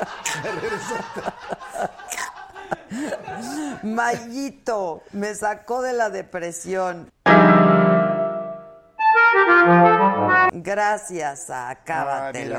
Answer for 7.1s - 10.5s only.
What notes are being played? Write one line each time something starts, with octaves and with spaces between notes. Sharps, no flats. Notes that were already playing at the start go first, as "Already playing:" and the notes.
D3 F3 G3 A#3 D#4 G#4 E5 G#5
A5
A#4
G4
F4
F3
A4
G3
G#2
F#4